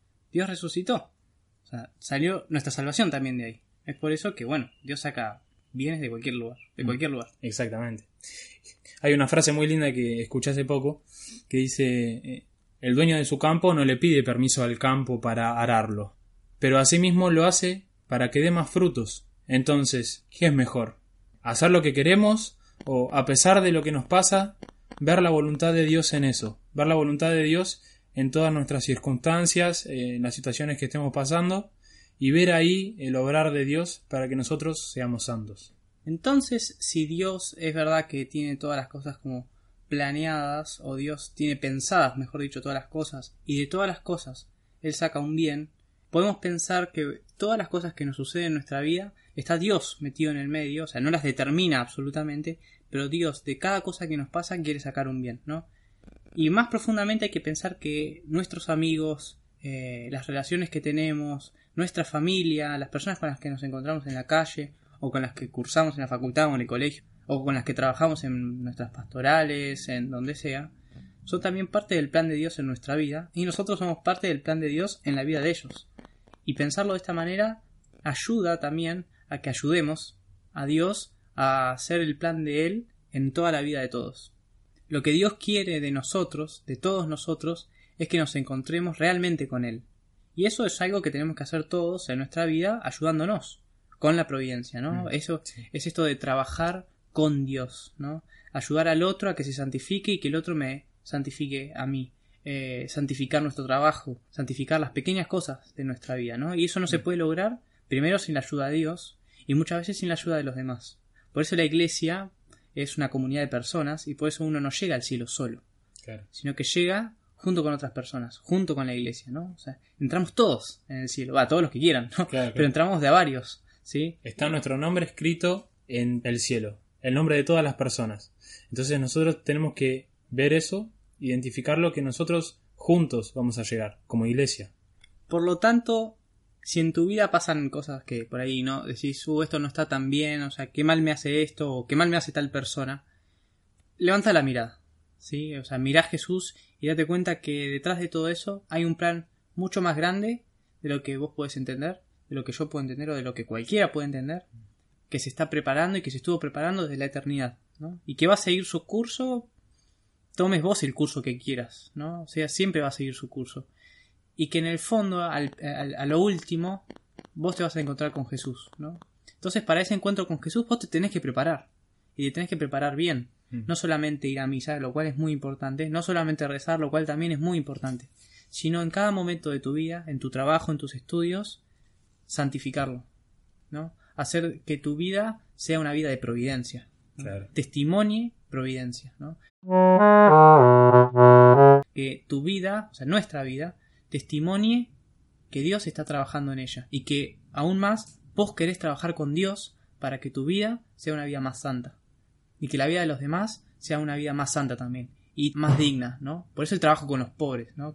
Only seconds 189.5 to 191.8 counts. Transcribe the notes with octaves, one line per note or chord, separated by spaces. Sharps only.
F#3
G#3
D#3
B2
B2
B2
C#3